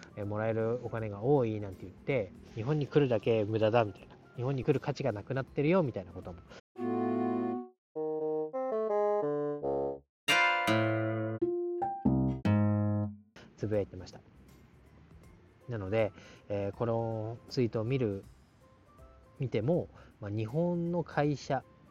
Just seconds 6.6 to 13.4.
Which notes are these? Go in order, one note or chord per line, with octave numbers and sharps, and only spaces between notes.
A2 B3 F4 F#4
D#3
D#3
C4
A3
G#3
D3
C#2
F4 B4 C5 D5 F5 A#5
A2
F4
G5
C2
G#2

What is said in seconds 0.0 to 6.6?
もらえるお金が多いなんて言って日本に来るだけ無駄だみたいな日本に来る価値がなくなってるよみたいなことも